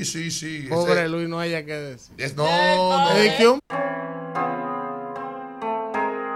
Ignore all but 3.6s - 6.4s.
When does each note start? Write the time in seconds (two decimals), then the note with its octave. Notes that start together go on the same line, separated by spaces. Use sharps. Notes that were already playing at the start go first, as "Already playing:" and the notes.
3.70 E3 C4 C#4
4.35 C#3 B3 C4 F4
5.16 C4
5.62 A3
5.94 G#3 C4 G#4 A#4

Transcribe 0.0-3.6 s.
sí, sí. Pobre ese- Luis, no haya que decir. es- no, no. Es que un